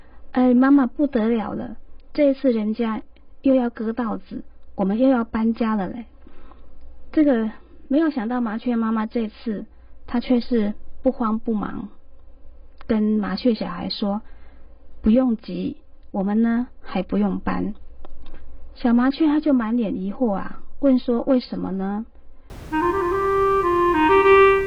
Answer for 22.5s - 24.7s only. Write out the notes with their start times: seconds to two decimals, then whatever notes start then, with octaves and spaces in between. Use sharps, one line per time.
22.72 D#4
22.82 F4
22.92 G4
23.02 F4
23.12 G4
23.63 F4
23.93 D#4
24.09 G4
24.23 G4